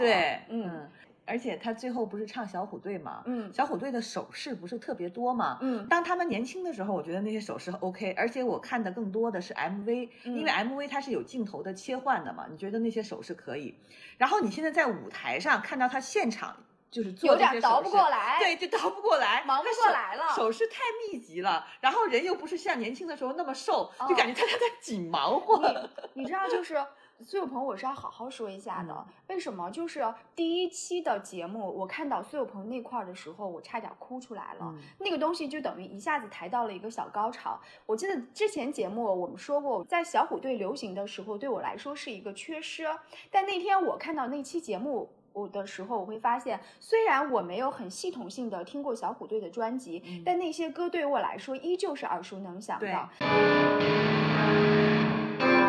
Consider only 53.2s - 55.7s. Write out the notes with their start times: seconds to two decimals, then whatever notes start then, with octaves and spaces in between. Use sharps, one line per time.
53.21 F2 G#3 D4 B4
53.81 D#3 A3
54.35 D#4 G#4
55.40 A#2 G3 C4 C5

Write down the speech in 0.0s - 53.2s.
对，嗯。而且他最后不是唱小虎队嘛？嗯，小虎队的手势不是特别多嘛？嗯，当他们年轻的时候，我觉得那些手势 OK。而且我看的更多的是 MV，因为 MV 它是有镜头的切换的嘛。你觉得那些手势可以？然后你现在在舞台上看到他现场就是做这些手势，倒不过来，对，就倒不过来，忙不过来了，手势太密集了。然后人又不是像年轻的时候那么瘦，就感觉他他在紧忙活。你知道就是。苏有朋，我是要好好说一下的。为什么？就是第一期的节目，我看到苏有朋那块儿的时候，我差点哭出来了。那个东西就等于一下子抬到了一个小高潮。我记得之前节目我们说过，在小虎队流行的时候，对我来说是一个缺失。但那天我看到那期节目。我的时候，我会发现，虽然我没有很系统性的听过小虎队的专辑，但那些歌对于我来说依旧是耳熟能详的。